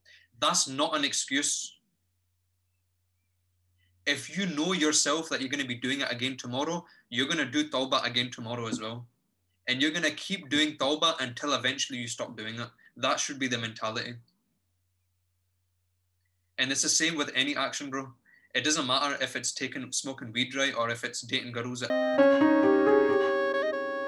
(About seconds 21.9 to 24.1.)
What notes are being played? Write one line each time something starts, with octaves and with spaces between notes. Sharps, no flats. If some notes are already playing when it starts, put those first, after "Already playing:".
Already playing: C4 D#5
C#4 C#5
D#4
G4
G#4
G4
C#5
D#5
C#5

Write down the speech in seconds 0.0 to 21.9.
That's not an excuse. If you know yourself that you're going to be doing it again tomorrow, you're going to do tawbah again tomorrow as well. And you're going to keep doing tawbah until eventually you stop doing it. That should be the mentality. And it's the same with any action, bro. It doesn't matter if it's taking smoking weed right or if it's dating girls or